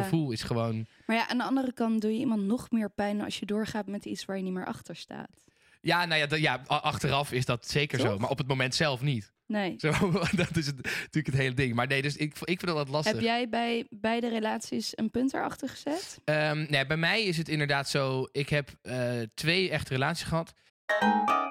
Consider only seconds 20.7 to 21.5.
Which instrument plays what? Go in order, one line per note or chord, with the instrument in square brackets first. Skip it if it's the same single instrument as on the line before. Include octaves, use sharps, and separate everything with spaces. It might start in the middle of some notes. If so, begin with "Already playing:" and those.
[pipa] G#3 A3 [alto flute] D#5 [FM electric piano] A#6
[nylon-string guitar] G#3 A3 D#4 [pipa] B4 G5 [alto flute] G#5 [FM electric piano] A#5 G6
[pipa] D#3 A4 [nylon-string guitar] C#4 E5 F#5 [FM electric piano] D6 D#6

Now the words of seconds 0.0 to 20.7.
gevoel is gewoon Maar ja, aan de andere kant doe je iemand nog meer pijn als je doorgaat met iets waar je niet meer achter staat. Ja, nou ja, ja, achteraf is dat zeker zo. Maar op het moment zelf niet. Nee. Zo, dat is het, natuurlijk het hele ding. Maar nee, dus ik, ik vind dat lastig. Heb jij bij beide relaties een punt erachter gezet? Ehm, nee, bij mij is het inderdaad zo. Ik heb eh, twee echte relaties gehad.